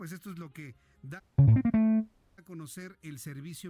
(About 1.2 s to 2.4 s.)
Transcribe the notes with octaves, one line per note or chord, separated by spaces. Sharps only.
C#3
A2
C4
A#3
A3